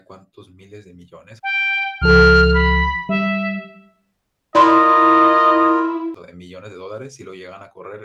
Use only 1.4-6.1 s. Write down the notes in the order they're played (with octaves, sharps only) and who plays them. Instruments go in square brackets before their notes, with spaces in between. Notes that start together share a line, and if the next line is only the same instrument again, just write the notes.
[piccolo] G5
[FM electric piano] C#2 F3 A4 [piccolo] F6
[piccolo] B5
[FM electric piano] G3 [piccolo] E5
[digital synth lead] E4 [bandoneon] F4 A#4 [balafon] D5 B5 C6 [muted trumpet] D#5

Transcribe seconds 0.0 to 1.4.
cuántos miles de millones